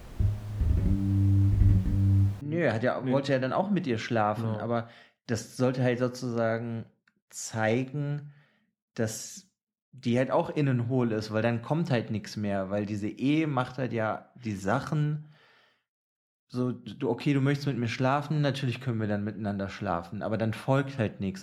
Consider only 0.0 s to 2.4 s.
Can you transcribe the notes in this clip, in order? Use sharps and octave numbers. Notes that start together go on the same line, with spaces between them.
G#2
E2
F2
F#2
G2
G#2
G2
F#2
G2